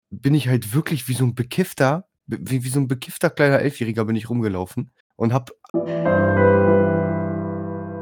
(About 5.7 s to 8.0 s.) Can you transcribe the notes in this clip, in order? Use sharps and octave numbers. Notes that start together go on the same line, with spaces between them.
E3 D5
G2 C5
G3 B4
E3